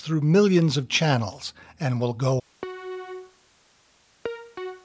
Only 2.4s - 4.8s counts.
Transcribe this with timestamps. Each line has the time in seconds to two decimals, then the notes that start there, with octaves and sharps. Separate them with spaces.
2.63 F#4
4.25 A#4
4.57 F#4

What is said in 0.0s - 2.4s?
through millions of channels and will go